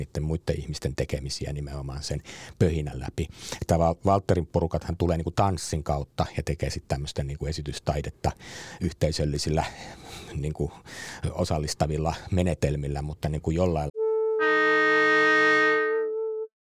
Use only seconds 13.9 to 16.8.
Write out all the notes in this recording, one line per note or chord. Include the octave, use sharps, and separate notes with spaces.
A4
D#4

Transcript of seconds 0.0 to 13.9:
niiden muiden ihmisten tekemisiä nimenomaan sen pöhinän läpi. Tämä Walterin porukathan tulee niin kuin tanssin kautta ja tekee sitten tämmöistä niin kuin esitystaidetta yhteisöllisillä niin kuin osallistavilla menetelmillä, mutta niin kuin jollain